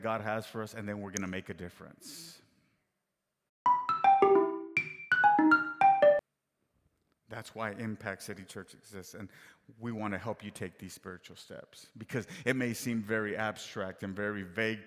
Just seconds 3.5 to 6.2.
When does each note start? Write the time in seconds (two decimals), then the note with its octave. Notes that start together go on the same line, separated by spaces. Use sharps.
3.66 B5
3.89 E6
4.04 G5
4.22 G4
4.35 E4
4.77 D7
5.12 F#6
5.24 G#5
5.39 D#4
5.51 F6
5.81 G5
6.02 D5